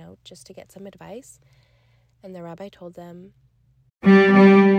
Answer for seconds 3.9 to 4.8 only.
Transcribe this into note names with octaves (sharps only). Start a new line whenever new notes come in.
G3
G3